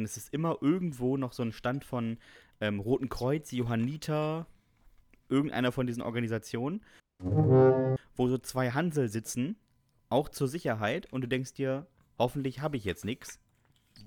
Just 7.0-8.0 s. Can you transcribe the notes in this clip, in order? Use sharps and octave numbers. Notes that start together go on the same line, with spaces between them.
F#2
G#2
D#3
A2
C3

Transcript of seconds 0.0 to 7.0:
Es ist immer irgendwo noch so ein Stand von ähm, Roten Kreuz, Johanniter, irgendeiner von diesen Organisationen,